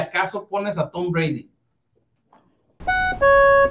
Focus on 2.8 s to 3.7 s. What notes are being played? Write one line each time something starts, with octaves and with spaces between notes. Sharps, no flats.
F#5
C#5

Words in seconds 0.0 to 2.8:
acaso pones a Tom Brady.